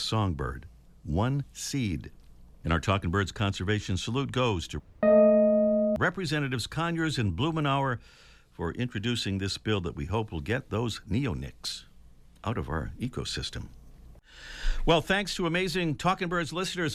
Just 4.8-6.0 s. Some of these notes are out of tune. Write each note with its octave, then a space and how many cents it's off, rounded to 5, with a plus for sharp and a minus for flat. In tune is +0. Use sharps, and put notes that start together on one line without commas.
A3 +0 D#5 +0